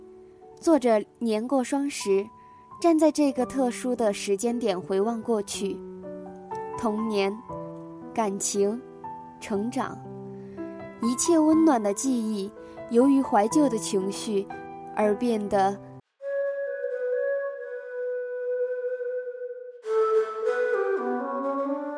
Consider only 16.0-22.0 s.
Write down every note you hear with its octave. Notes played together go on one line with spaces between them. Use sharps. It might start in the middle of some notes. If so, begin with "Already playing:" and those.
C#5
C#5
B4
C#5
B4
C#5
B4
A4
A4
B4
G4
B3
C#4
C#4
C#4
D4